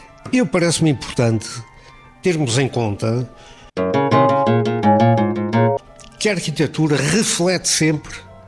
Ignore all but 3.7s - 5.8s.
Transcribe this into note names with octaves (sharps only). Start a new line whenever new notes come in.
F#2 A#4
C#3
C3 D#3 C#5 G#5 C6
C#3
A#2 G#4
A#2
G#2 C#5 G#5
A#2
G#2 F4
G#2
A#2 G#4 C#5 F5 A#5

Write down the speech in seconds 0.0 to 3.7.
eu parece-me importante termos em conta